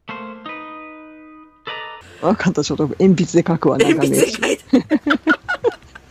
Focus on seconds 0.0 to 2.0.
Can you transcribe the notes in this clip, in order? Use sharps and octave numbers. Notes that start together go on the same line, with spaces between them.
A3 A#3 C5
D#4 B4
A4 B4 D5 D#5 G5 A#5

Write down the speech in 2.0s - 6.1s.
わかった、ちょっと鉛筆で書くわ、鉛筆で名書いて。